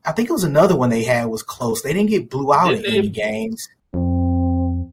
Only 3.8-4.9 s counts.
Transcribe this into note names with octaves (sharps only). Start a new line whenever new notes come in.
F2 C4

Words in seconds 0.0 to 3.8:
I think it was another one they had was close. They didn't get blew out in Didn't they- any games.